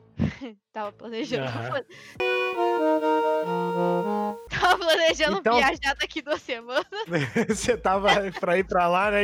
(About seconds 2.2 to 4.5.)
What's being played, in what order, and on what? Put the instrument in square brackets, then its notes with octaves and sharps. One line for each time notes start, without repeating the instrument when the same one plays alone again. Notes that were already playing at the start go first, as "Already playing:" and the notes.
Already playing: [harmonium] F#4 [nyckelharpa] B4
[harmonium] F4 [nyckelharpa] A#4
[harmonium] D#4
[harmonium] D#4 [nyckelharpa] A#4
[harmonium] D#4
[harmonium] F3 [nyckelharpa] A#4
[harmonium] F3
G#3